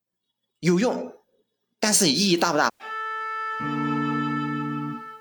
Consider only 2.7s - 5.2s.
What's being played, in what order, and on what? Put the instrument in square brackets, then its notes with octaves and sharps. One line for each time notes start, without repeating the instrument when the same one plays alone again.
[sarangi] A4
[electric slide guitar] D3 A#3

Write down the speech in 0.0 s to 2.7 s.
有用，但是意义大不大？